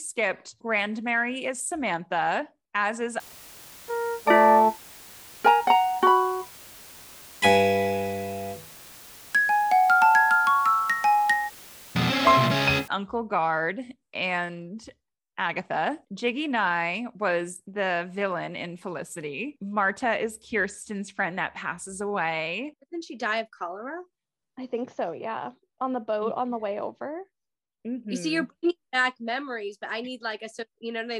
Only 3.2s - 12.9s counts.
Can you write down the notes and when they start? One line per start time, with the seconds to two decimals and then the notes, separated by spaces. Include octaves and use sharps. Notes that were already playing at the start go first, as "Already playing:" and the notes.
3.89 A#4
4.27 A3 F4 A4 D5 A5
5.44 A#4 G#5 A#5
5.67 F#5 A#5
6.03 F#4 B5
7.42 G2 G#5 B5
9.35 G#6
9.49 G#5
9.71 F#5
9.90 F6
10.02 A5
10.15 G#6
10.31 F6
10.47 C#6
10.66 E6
10.90 A#6
11.04 G#5
11.30 A#6
11.96 F2 B2
12.09 C4 C#4
12.25 E5 C6
12.37 C2 A#2
12.51 C#2 C#4
12.67 D#7